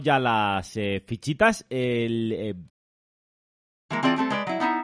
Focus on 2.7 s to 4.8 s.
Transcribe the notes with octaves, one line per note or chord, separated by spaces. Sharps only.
E3 G#3 A#3
E3 C4 F4 G#4 D5 A5
G3 A3 C4 A4
G#3 B4 D5
F#3 E4
B3 D#4 E4 E5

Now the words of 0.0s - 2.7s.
ya las fichitas. El